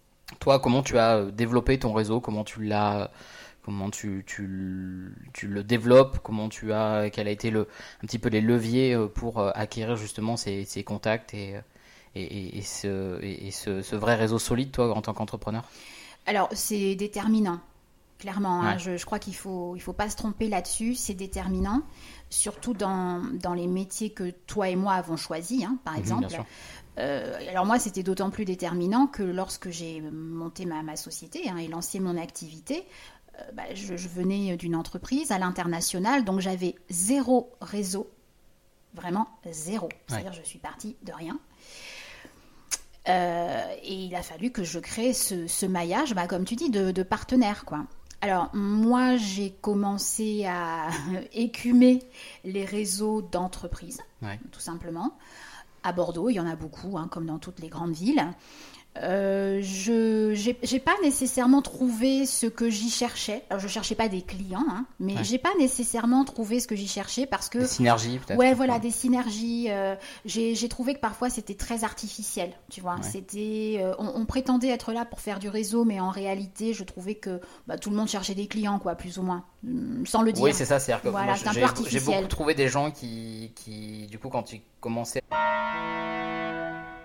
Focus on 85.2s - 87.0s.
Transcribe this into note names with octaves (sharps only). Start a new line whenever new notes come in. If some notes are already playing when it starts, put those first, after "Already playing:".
A3 D#5 A#5 B5 F6
E3 F#5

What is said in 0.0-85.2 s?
toi, comment tu as euh, développé ton réseau, comment tu l'as comment tu, tu, tu, le développes, comment tu as, quel a été le, un petit peu les leviers euh, pour acquérir justement ces, ces contacts et, et, ce, et ce, vrai réseau solide, toi, en tant qu'entrepreneur? Alors, c'est déterminant, clairement. Hein. Je, crois qu'il ne faut, il faut pas se tromper là-dessus, c'est déterminant, surtout dans, dans, les métiers que toi et moi avons choisis, hein, par mhm, exemple. Euh, alors moi, c'était d'autant plus déterminant que lorsque j'ai monté ma, ma société hein, et lancé mon activité, euh, bah, je, venais d'une entreprise à l'international, donc j'avais zéro réseau, vraiment zéro. C'est-à-dire je suis partie de rien. Euh, et il a fallu que je crée ce, maillage, bah, comme tu dis, de, partenaires. Quoi. Alors moi, j'ai commencé à écumer les réseaux d'entreprises, tout simplement. À Bordeaux, il y en a beaucoup, hein, comme dans toutes les grandes villes. Euh, je j'ai pas nécessairement trouvé ce que j'y cherchais. Alors je cherchais pas des clients, hein, mais j'ai pas nécessairement trouvé ce que j'y cherchais parce que des synergies peut-être. Ouais, voilà, des synergies. Euh, j'ai trouvé que parfois c'était très artificiel, tu vois. C'était, euh, on, prétendait être là pour faire du réseau, mais en réalité, je trouvais que bah, tout le monde cherchait des clients, quoi, plus ou moins, sans le dire. Oui, c'est ça. C'est-à-dire que voilà, j'ai beaucoup trouvé des gens qui, qui, du coup, quand tu commençais